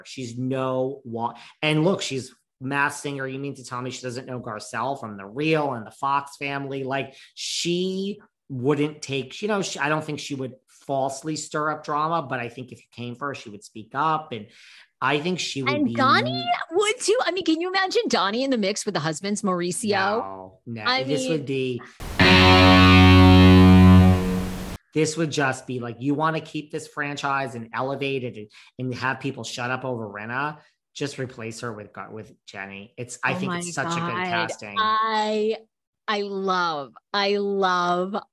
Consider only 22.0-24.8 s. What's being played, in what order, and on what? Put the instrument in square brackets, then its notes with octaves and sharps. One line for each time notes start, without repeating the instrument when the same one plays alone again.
[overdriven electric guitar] F#2 F#3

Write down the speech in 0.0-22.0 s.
She's no wall. And look, she's Masked Singer. You mean to tell me she doesn't know Garcelle from the real and the Fox family? Like she wouldn't take, you know, she, I don't think she would falsely stir up drama, but I think if you came for her, she would speak up. And I think she would and be Donnie would too. I mean, can you imagine Donnie in the mix with the husbands, Mauricio? No, no. I this mean- would be